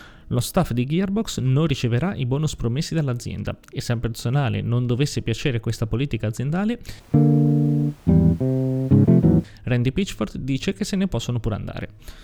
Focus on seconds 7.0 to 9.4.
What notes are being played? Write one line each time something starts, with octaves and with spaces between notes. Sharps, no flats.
D3 A#3
G#1 E2 G3
C3
G#2 C#3
C3 F3 A3
G#1 D#2 E3 F#3